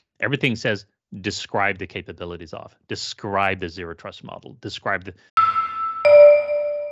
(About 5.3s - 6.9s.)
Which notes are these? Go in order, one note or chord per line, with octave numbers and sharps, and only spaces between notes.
E6
D5